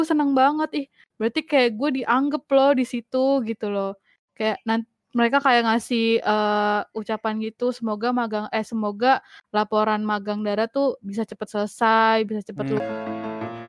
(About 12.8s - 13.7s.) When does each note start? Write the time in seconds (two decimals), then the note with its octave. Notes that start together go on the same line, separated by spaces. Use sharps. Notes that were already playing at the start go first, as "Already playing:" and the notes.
Already playing: A2 C#5 F5
12.89 A3
13.06 A2
13.23 A3
13.41 A#2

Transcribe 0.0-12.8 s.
seneng banget ih. Berarti kayak gue dianggap loh di situ gitu loh. Kayak nanti mereka kayak ngasih eh, ucapan gitu, semoga magang eh semoga laporan magang Dara tuh bisa cepet selesai, bisa cepet Hmm,